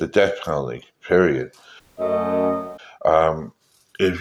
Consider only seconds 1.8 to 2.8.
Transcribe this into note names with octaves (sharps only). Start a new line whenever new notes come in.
F#2 A3 D#5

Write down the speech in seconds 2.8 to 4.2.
Um, if